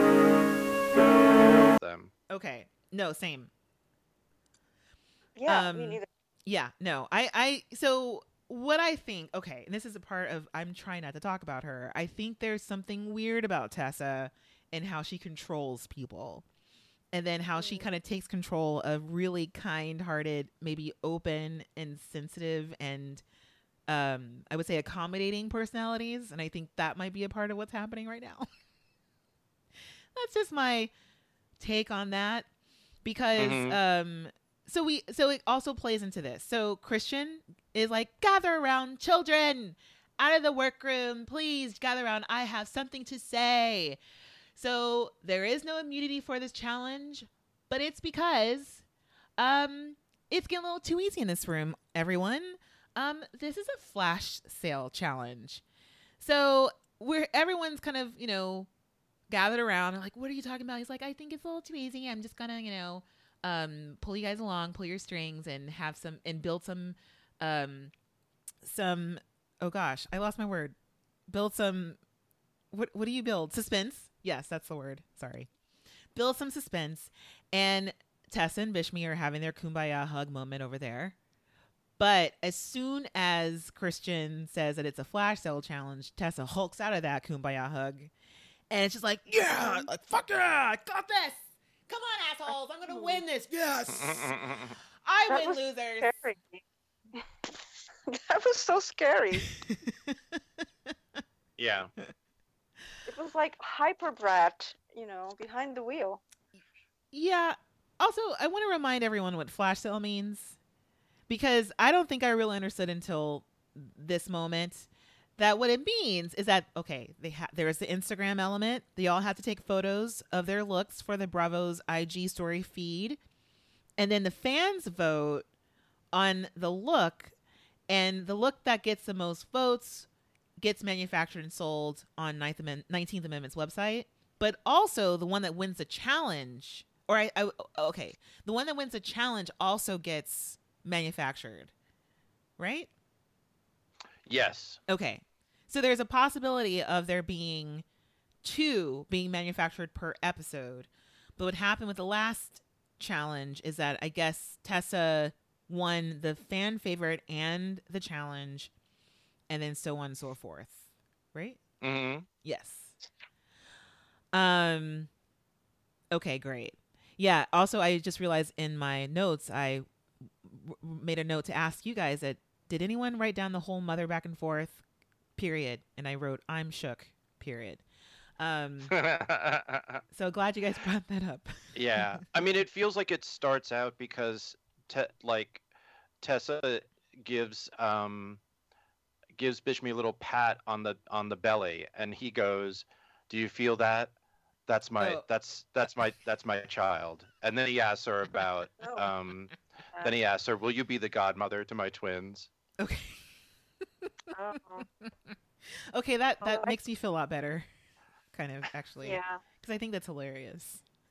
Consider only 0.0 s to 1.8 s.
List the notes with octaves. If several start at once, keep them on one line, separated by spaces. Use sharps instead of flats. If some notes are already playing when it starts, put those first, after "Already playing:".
Already playing: D#3 G#3 C#4
C#5
D#3 A3 C#4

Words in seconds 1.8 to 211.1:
them. Okay, no, same. yeah, Um, me neither. Yeah, no, I, I, so what I think, okay, and this is a part of, I'm trying not to talk about her. I think there's something weird about Tessa and how she controls people. And then how she kind of takes control of really kind hearted, maybe open and sensitive and um, I would say accommodating personalities. And I think that might be a part of what's happening right now. That's just my take on that. Because Mhm. um so we so it also plays into this. So Christian is like, gather around children out of the workroom, please gather around. I have something to say. So there is no immunity for this challenge, but it's because um it's getting a little too easy in this room, everyone. Um, this is a flash sale challenge. So we're everyone's kind of, you know, gathered around like, what are you talking about? He's like, I think it's a little too easy. I'm just gonna, you know, um, pull you guys along, pull your strings and have some and build some um some oh gosh, I lost my word. Build some what what do you build? Suspense? Yes, that's the word. Sorry. Build some suspense. And Tessa and Bishme are having their kumbaya hug moment over there. But as soon as Christian says that it's a flash sale challenge, Tessa hulks out of that kumbaya hug. And it's just like, yeah, like, fuck yeah, I got this. Come on, assholes. I'm going to win this. Yes. I That win, was losers. Scary. that was so scary. Yeah. It was like hyper brat, you know, behind the wheel. Yeah. Also, I want to remind everyone what flash sale means because I don't think I really understood until this moment that what it means is that okay, they ha- there is the Instagram element. They all have to take photos of their looks for the Bravo's IG story feed, and then the fans vote on the look, and the look that gets the most votes gets manufactured and sold on 9th Amendment, 19th Amendment's website. But also the one that wins the challenge, or I, I oh, okay, the one that wins the challenge also gets manufactured, right? Yes. Okay. So there's a possibility of there being two being manufactured per episode. But what happened with the last challenge is that I guess Tessa won the fan favorite and the challenge, and then so on and so forth. Right? hmm Yes. Um okay, great. Yeah, also I just realized in my notes I w- made a note to ask you guys that did anyone write down the whole mother back and forth period and I wrote I'm shook period. Um so glad you guys brought that up. yeah. I mean, it feels like it starts out because, te- like, Tessa gives um gives Bishme a little pat on the on the belly, and he goes, "Do you feel that? That's my Oh. that's that's my that's my child." And then he asks her about Oh. um then he asks her, "Will you be the godmother to my twins?" Okay. Okay, that that Oh, I- makes me feel a lot better. Kind of actually. yeah. Cuz I think that's hilarious.